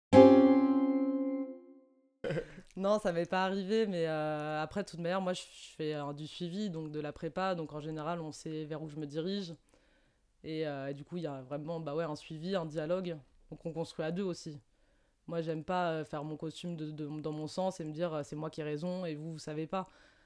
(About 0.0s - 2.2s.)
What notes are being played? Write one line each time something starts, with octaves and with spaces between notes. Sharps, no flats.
C4 C#4 F4 G4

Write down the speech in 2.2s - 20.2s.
non, ça m'est pas arrivé, mais euh, après, de toute manière, moi, je je fais euh, du suivi, donc de la prépa, donc en général, on sait vers où je me dirige. Et, euh, et du coup, il y a vraiment bah ouais, un suivi, un dialogue, donc on construit à deux aussi. Moi, j'aime pas euh, faire mon costume de, de- dans mon sens et me dire c'est moi qui ai raison et vous, vous savez pas.